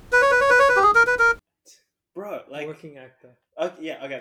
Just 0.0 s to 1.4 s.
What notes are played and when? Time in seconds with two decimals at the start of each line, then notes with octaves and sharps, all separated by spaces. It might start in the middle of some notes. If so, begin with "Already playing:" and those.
0.12 B4
0.22 C#5
0.31 B4
0.41 C#5
0.50 B4
0.59 C#5
0.69 B4
0.76 G4
0.83 G#4
0.95 A#4
1.07 B4
1.19 A#4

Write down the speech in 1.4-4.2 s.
bro. Like, Working actor. okay, yeah, okay.